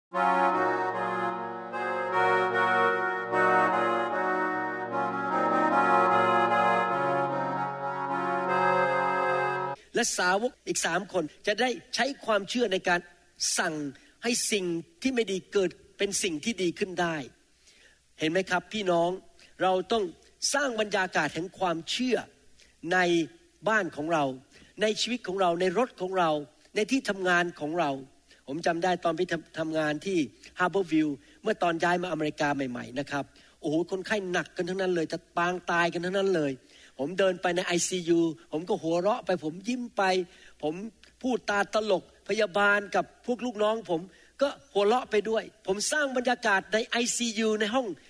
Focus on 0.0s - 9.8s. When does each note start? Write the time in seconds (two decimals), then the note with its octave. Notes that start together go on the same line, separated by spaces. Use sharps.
0.14 F#3 C#4 F4
0.53 A#2 D#4 F#4
0.93 F#3 F4 G#4
1.33 A#2
1.72 F#3 G#4 C5
2.12 A#2 F#4 A#4
2.52 F#3 F#4 A#4
2.92 A#2
3.31 F#3 D#4 F#4
3.71 A#2 F4 G#4
4.11 F#3 D#4 F#4
4.51 A#2
4.91 F#3 C#4 F4
5.11 C#4
5.30 A#2 C4 D#4
5.50 C4 D#4
5.70 F#3 C#4 F4
6.10 A#2 F4 G#4
6.49 F#3 F4 G#4
6.89 C#3 C#4 F4
7.29 F#3 C4 D#4
7.55 C#4
7.69 C#3
7.82 C#4
8.08 F#3 C#4 F4
8.48 C#3 G#4 C5
8.88 F#3
9.28 C#3